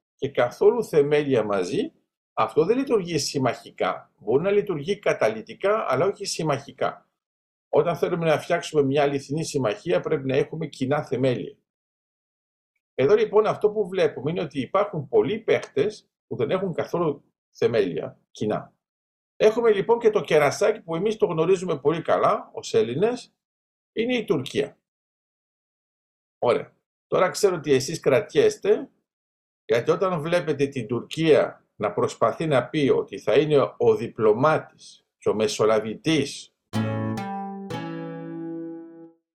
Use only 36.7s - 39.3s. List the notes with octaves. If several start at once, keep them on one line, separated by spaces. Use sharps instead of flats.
E2 A2 C#4
G3
E3 C#4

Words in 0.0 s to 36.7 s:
και καθόλου θεμέλια μαζί, αυτό δεν λειτουργεί συμμαχικά. Μπορεί να λειτουργεί καταλυτικά, αλλά όχι συμμαχικά. Όταν θέλουμε να φτιάξουμε μια αληθινή συμμαχία, πρέπει να έχουμε κοινά θεμέλια. Εδώ λοιπόν αυτό που βλέπουμε είναι ότι υπάρχουν πολλοί παίχτες που δεν έχουν καθόλου θεμέλια κοινά. Έχουμε λοιπόν και το κερασάκι που εμείς το γνωρίζουμε πολύ καλά ως Έλληνες, είναι η Τουρκία. Ωραία. Τώρα ξέρω ότι εσείς κρατιέστε, γιατί όταν βλέπετε την Τουρκία να προσπαθεί να πει ότι θα είναι ο διπλωμάτης και ο μεσολαβητής